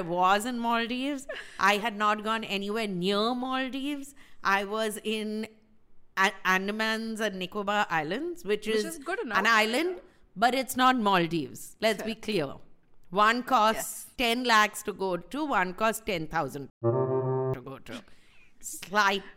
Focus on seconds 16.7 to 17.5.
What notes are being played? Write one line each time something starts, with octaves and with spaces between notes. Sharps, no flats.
A#2
C3
C3
C3